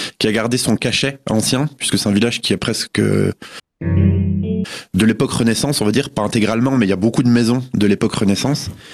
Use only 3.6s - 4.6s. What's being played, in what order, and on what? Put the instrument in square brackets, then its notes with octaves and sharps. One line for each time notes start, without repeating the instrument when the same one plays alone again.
[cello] F#2 [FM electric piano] C3 E3
[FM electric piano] E3 G3
E3 G3
F#3 A3